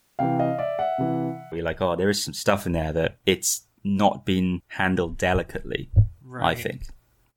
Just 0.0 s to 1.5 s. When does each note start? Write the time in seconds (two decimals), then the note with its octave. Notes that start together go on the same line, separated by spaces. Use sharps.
0.19 C3 E3 F5 G5
0.39 D#5 F5
0.58 D5 E5
0.79 E5 F#5
0.98 C3 E3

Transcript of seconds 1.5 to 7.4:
you're like, oh, there is some stuff in there that it's not been handled delicately, I think.